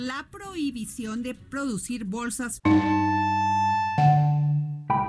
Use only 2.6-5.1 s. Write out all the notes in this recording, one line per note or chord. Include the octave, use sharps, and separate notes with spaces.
G2 D#4 A5
D3 F#5
C2 G5 B5